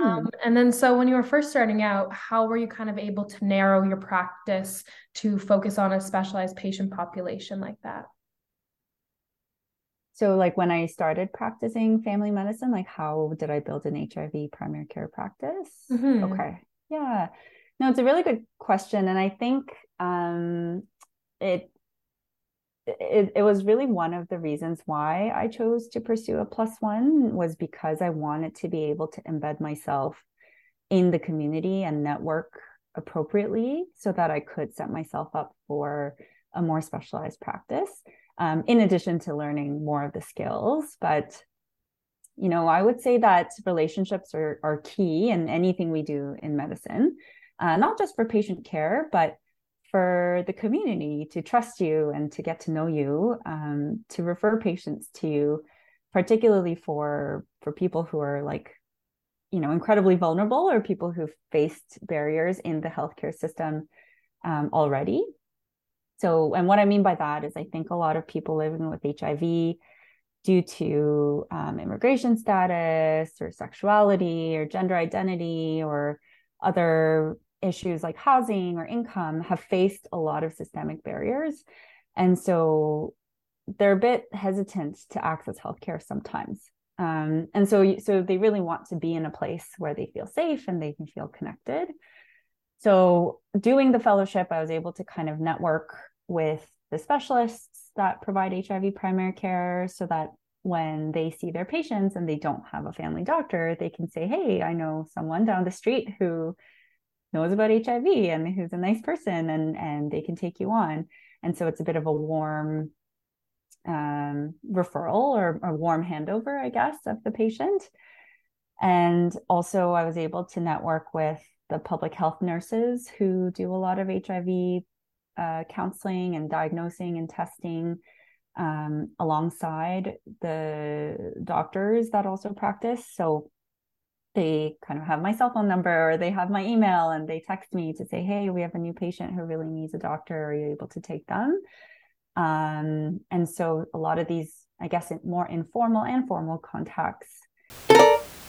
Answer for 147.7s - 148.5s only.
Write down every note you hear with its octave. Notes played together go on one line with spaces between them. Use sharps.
A4 A#4 D5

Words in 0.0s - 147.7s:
Um, and then, so when you were first starting out, how were you kind of able to narrow your practice to focus on a specialized patient population like that? So, like when I started practicing family medicine, like how did I build an HIV primary care practice? Mm-hmm. Okay. Yeah. No, it's a really good question. And I think um, it it, it was really one of the reasons why I chose to pursue a plus one was because I wanted to be able to embed myself in the community and network appropriately so that I could set myself up for a more specialized practice, um, in addition to learning more of the skills. But, you know, I would say that relationships are, are key in anything we do in medicine, uh, not just for patient care, but for the community to trust you and to get to know you, um, to refer patients to you, particularly for for people who are like, you know, incredibly vulnerable or people who've faced barriers in the healthcare system um, already. So, and what I mean by that is, I think a lot of people living with HIV due to um, immigration status or sexuality or gender identity or other issues like housing or income have faced a lot of systemic barriers. And so they're a bit hesitant to access healthcare sometimes. Um, and so, so they really want to be in a place where they feel safe and they can feel connected. So, doing the fellowship, I was able to kind of network with the specialists that provide HIV primary care so that when they see their patients and they don't have a family doctor, they can say, Hey, I know someone down the street who knows about HIV and who's a nice person and and they can take you on. And so it's a bit of a warm um, referral or a warm handover, I guess, of the patient. And also, I was able to network with the public health nurses who do a lot of HIV uh, counseling and diagnosing and testing um, alongside the doctors that also practice. So they kind of have my cell phone number or they have my email and they text me to say, hey, we have a new patient who really needs a doctor. Are you able to take them? Um, and so a lot of these, I guess, more informal and formal contacts